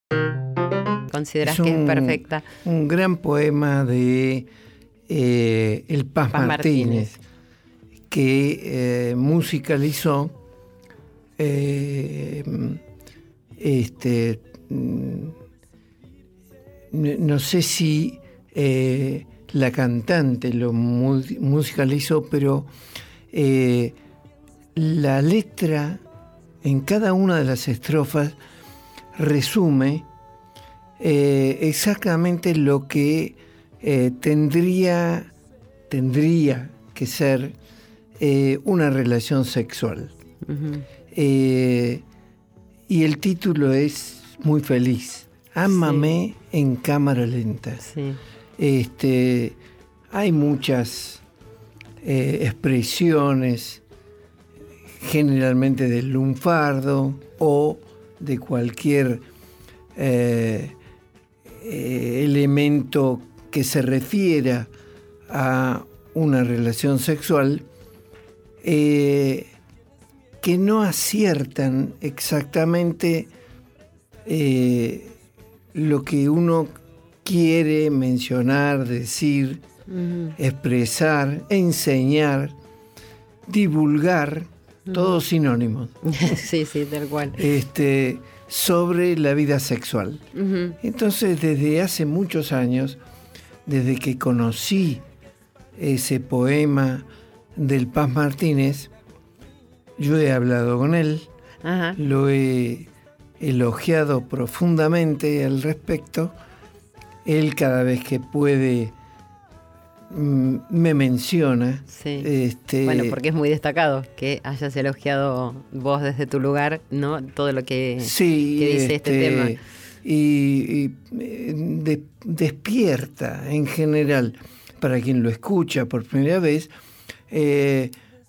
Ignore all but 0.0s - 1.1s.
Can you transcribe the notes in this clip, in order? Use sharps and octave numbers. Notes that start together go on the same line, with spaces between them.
B2 D#3
C3
C3 F3
G3
G#3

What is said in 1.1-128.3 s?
consideras que es perfecta. Un gran poema de eh, El Paz, Paz Martínez, que eh, musicalizó eh, este mm, no sé si eh, la cantante lo mu- musicalizó, pero eh, la letra en cada una de las estrofas resume eh, exactamente lo que tendría, tendría que ser una relación sexual. Y el título es muy feliz. Ámame en cámara lenta. Sí. Este, hay muchas eh, expresiones, generalmente del lunfardo o de cualquier eh, eh, elemento que se refiera a una relación sexual, que no aciertan exactamente eh, lo que uno quiere mencionar, decir, expresar, enseñar, divulgar, todos sinónimos, sí, sí, tal cual. este, sobre la vida sexual. Entonces, desde hace muchos años, desde que conocí ese poema del Paz Martínez, yo he hablado con él, lo he elogiado profundamente al respecto. Él cada vez que puede mm, me menciona. Sí. Este, Bueno, porque es muy destacado que hayas elogiado vos desde tu lugar, ¿no? Todo lo que, sí, que dice este, tema. Y, y, eh, de- despierta en general, para quien lo escucha por primera vez, eh,